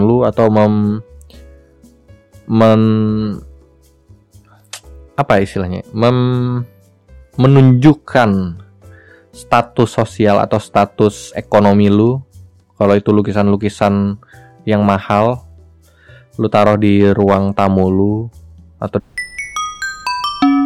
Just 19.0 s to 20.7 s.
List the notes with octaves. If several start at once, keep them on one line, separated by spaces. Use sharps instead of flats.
B6
C#7
D#6
G6
B5
D6
C#4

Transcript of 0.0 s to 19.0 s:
lu atau mem men apa istilahnya? Mem menunjukkan status sosial atau status ekonomi lu. Kalau itu lukisan-lukisan yang mahal lu taruh di ruang tamu lu atau